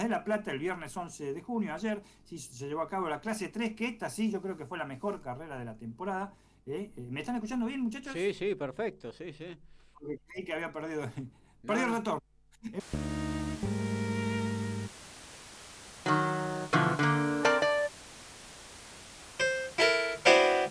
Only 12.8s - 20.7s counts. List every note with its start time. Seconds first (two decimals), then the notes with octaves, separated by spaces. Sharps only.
12.93 D2 D#4
13.63 G#2 G3 A3 A#4
16.06 D#3 F#3
16.73 B2 D3 E3 F3
16.99 D3 A#3
17.44 C4 A#4 D5 A5
17.62 D5
19.40 C5
19.78 E4 A4 A#4
20.25 B3 C4 D4 E4 F#4 C5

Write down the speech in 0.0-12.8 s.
de La Plata, el viernes 11 de junio, ayer, sí, se llevó a cabo la clase 3, que esta sí yo creo que fue la mejor carrera de la temporada. Eh, ¿Me están escuchando bien, muchachos? Sí, sí, perfecto, sí, sí. Porque creí que había perdido, perdido el retorno. Es